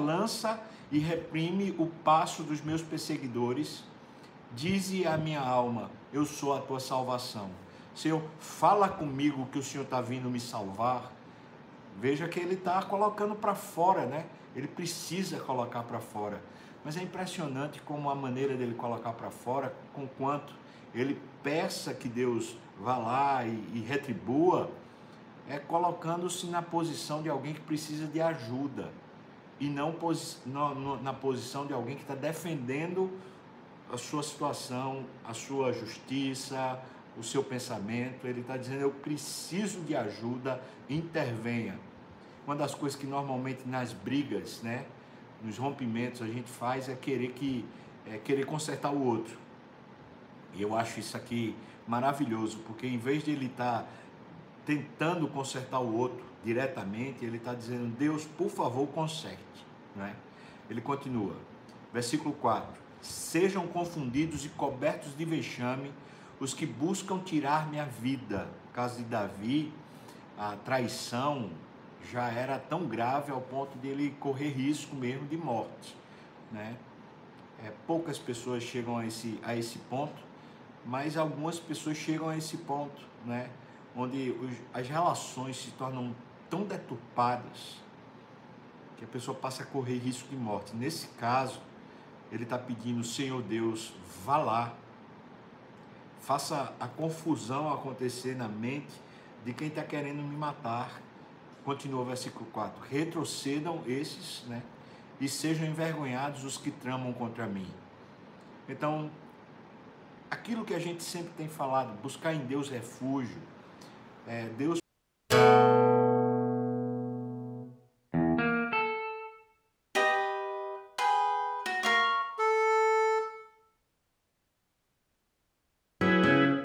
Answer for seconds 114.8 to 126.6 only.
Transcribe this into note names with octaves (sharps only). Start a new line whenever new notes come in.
B2 A3
E2
A#3
A4
G4 B4 D#5 G5
G#4 B4 G5
F#4
A#4 F5 C#6
A4
F#3 E4 G#4 B4
C#3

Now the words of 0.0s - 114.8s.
lança e reprime o passo dos meus perseguidores. Dize a minha alma: Eu sou a tua salvação. Senhor, fala comigo que o Senhor está vindo me salvar. Veja que ele está colocando para fora, né? Ele precisa colocar para fora. Mas é impressionante como a maneira dele colocar para fora, com quanto ele peça que Deus vá lá e, e retribua, é colocando-se na posição de alguém que precisa de ajuda e não posi na posição de alguém que está defendendo a sua situação, a sua justiça, o seu pensamento. Ele está dizendo: Eu preciso de ajuda, intervenha. Uma das coisas que normalmente nas brigas, né, nos rompimentos a gente faz é querer que é querer consertar o outro. E eu acho isso aqui maravilhoso, porque em vez de ele estar tá tentando consertar o outro diretamente, ele está dizendo: Deus, por favor, conserte. Né? Ele continua, versículo 4: Sejam confundidos e cobertos de vexame os que buscam tirar minha vida. No caso de Davi, a traição já era tão grave ao ponto de ele correr risco mesmo de morte. Né? É, poucas pessoas chegam a esse, a esse ponto, mas algumas pessoas chegam a esse ponto, né? onde os, as relações se tornam tão deturpadas que a pessoa passa a correr risco de morte. Nesse caso, ele está pedindo, Senhor Deus, vá lá, faça a confusão acontecer na mente de quem está querendo me matar. Continua o versículo 4: retrocedam esses, né? E sejam envergonhados os que tramam contra mim. Então, aquilo que a gente sempre tem falado, buscar em Deus refúgio, é, Deus